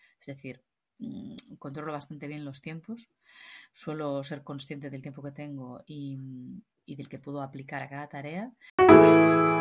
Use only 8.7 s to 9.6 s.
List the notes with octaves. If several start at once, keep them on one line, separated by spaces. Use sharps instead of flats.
F#4
A2 E3 A3 E4 G#4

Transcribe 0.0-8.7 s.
Es decir, mm, controlo bastante bien los tiempos, suelo ser consciente del tiempo que tengo y, y del que puedo aplicar a cada tarea.